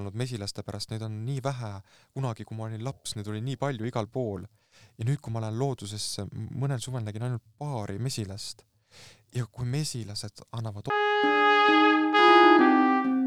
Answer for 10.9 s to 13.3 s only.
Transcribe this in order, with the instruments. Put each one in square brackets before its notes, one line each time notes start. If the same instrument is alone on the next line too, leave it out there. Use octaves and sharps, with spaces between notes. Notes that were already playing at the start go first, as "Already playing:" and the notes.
Already playing: [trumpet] G#4
[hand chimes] D4
D#4
[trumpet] G#4
[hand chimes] F4
E4
D#4
[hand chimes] C4 [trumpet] G4
[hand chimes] C4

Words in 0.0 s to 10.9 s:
olnud mesilaste pärast, neid on nii vähe, kunagi, kui ma olin laps, neid oli nii palju igal pool. ja nüüd, kui ma lähen loodusesse, mõnel suvel nägin ainult paari mesilast. Ja kui mesilased annavad